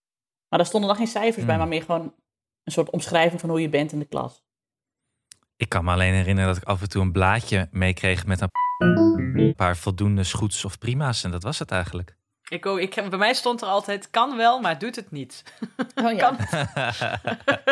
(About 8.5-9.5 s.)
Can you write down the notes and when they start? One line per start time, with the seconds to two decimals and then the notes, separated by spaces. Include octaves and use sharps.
8.55 B5
8.81 G#1 G2 A#2 F3 D#5 F#6
8.92 G#2 E4
9.14 F#2 C3
9.34 G#2 C#3 E3 A3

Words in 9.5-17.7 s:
paar voldoende goeds of prima's. En dat was het eigenlijk. Ik ook, ik, bij mij stond er altijd, kan wel, maar doet het niet. Oh ja.